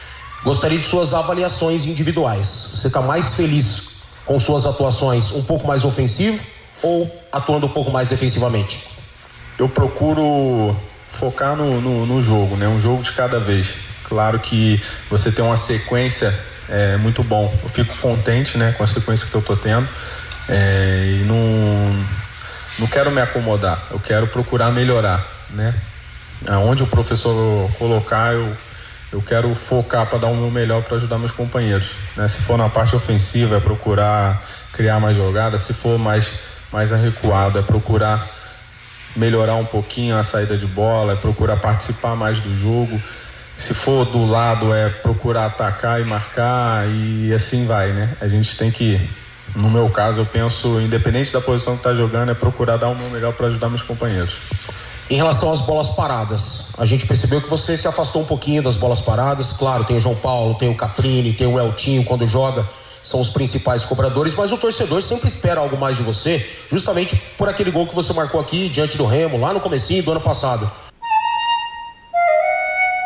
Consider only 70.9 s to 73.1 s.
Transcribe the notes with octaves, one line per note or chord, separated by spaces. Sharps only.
A#5
A5
A#5
F5
D#5
F#5